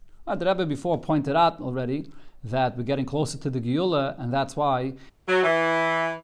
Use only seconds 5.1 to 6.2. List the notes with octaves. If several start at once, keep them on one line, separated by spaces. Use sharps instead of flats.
F#3
E3